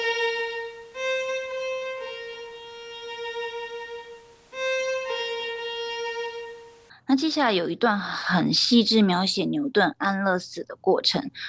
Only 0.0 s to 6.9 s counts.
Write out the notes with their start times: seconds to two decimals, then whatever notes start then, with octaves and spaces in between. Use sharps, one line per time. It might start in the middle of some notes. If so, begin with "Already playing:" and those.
Already playing: A#4
0.96 C5
1.48 C5
1.99 A#4
2.50 A#4
4.55 C5
5.06 A#4
5.58 A#4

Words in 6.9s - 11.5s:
那接下来有一段很细致描写牛顿安乐死的过程，